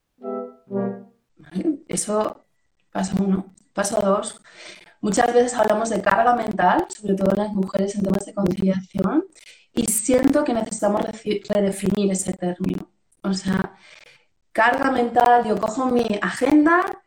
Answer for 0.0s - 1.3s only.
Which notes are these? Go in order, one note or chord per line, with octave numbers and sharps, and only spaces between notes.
G#3 B3 G4 B4 E5
B2 G3 A#3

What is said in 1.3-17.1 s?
Eso paso uno. Paso dos. Muchas veces hablamos de carga mental, sobre todo en las mujeres en temas de conciliación, y siento que necesitamos redefinir ese término. O sea, carga mental, yo cojo mi agenda